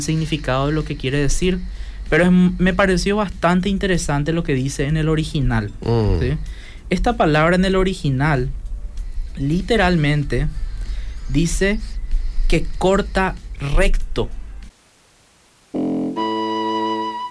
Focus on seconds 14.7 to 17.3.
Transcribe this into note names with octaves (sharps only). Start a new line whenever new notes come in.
F1
A2 B5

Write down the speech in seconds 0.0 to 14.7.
significado de lo que quiere decir, pero es- me pareció bastante interesante lo que dice en el original. Mm, ¿sí? Esta palabra en el original literalmente dice que corta recto